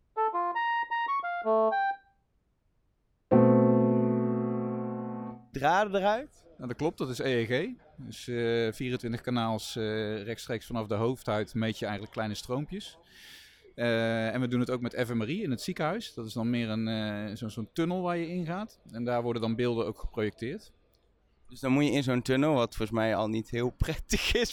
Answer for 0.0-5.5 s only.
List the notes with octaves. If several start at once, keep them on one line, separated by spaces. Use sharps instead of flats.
A4
F4
A#5
A#5
C#6
F5
A3
G5
B2 A3 C4